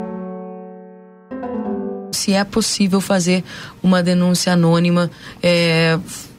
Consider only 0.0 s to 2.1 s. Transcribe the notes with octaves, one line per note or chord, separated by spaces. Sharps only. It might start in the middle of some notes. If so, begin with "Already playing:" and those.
Already playing: F#3 A3
C4
B3
A3
G3 B3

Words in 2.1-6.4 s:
Se é possível fazer uma denúncia anônima é,